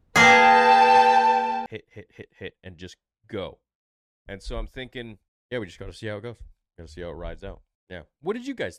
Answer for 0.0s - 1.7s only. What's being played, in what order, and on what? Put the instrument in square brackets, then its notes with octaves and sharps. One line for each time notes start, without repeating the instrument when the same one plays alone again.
[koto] A#3 G#4 [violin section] B4 G5 A5